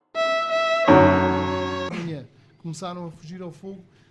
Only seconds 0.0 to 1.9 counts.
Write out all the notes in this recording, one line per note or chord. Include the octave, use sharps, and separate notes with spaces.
E5
E5
F#2 D3 F#3 C#5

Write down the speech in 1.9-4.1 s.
manhã. Começaram a fugir ao fogo